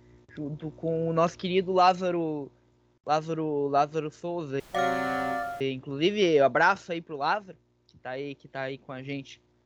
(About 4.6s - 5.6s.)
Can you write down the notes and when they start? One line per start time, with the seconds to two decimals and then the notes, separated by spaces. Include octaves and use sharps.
4.75 C3 F#3 D5 F5 F6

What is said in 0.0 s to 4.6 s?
junto com o nosso querido Lázaro, Lázaro, Lázaro Souza.